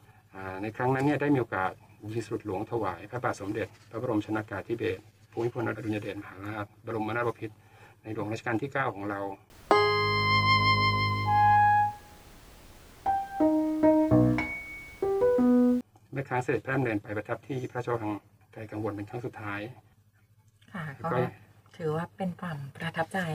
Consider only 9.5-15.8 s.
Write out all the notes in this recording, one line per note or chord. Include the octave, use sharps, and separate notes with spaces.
G#1 G#4 C6
G#5
G5
D#4
D#4
B1
C#7
G4
B4
B3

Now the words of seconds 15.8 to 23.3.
เมื่อครั้งเสด็จพระดำเนินไปประทับที่พระราชวังไกลกังวลเป็นครั้งสุดท้ายค่ะแล้วก็ก็ถือว่าเป็นความประทับใจ